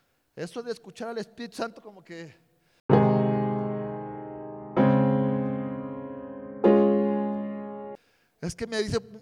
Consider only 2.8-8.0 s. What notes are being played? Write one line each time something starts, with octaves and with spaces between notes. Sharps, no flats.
C3 D#3 G#3 D#4 G#4
C#3 G#3 C4
G#3 C#4 F4 G#4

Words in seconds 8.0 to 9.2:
es que me dice